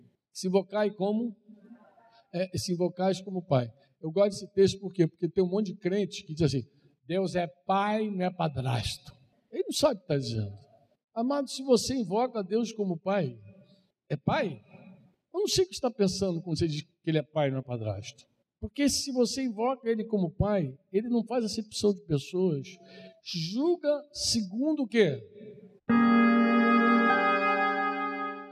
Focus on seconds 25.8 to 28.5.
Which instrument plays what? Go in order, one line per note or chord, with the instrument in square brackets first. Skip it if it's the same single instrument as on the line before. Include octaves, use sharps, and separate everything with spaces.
[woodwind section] G3 C#4 G#4 [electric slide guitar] A#3
[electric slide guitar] G5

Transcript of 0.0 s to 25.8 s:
Se invocai como? É, se invocais como pai. Eu gosto desse texto por quê? Porque tem um monte de crente que diz assim: Deus é pai, não é padrasto. Ele não sabe o que está dizendo. Amado, se você invoca Deus como pai, é pai? Eu não sei o que está pensando quando você diz que ele é pai, não é padrasto. Porque se você invoca ele como pai, ele não faz acepção de pessoas. Julga segundo o quê?